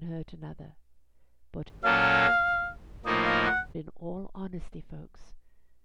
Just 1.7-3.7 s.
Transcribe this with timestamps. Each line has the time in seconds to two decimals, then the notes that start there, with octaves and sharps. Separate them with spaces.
1.84 A#2 F#3 A#3 C#4 A4 F5
3.06 A2 F3 A#3 D#4 A#4 D#5
3.25 F5
3.46 F#5